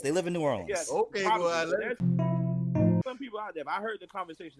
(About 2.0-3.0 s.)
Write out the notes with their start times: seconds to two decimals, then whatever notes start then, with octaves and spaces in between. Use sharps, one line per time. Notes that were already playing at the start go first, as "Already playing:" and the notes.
Already playing: C3 F3
2.19 E4
2.75 A2 F3 D#4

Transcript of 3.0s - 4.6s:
some people out there. I heard the conversation.